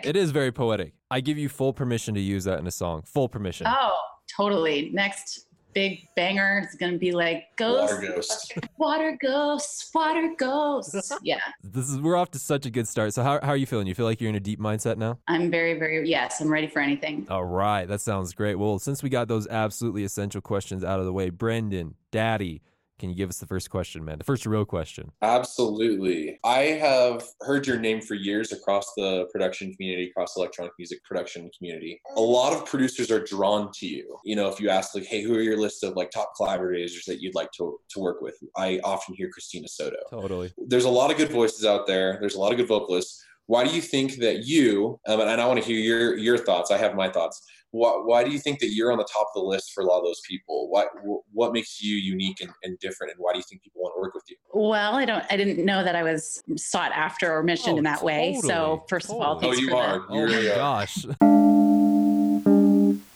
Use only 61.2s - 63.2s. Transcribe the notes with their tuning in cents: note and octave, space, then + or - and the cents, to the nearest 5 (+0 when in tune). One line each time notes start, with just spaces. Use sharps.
G#3 +20 D4 +0 F5 -30
G#3 -45 D4 -35 G4 +40